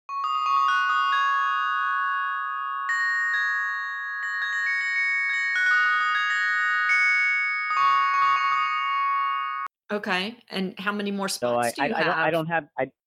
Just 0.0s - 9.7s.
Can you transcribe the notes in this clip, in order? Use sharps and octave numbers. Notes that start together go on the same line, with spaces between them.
C#6
D#6
D#6
C#6
D#6
F#6
D#6
G#6
A#6
G#6
A#6
G#6
A#6
C#7
A#6
C#7
C#7
G#6
A#6
F#6
F#6
D#6
D#6
D#6
G#6
A#6
C#7
D#6
C#6
C#6
D#6
C#6
D#6
D#6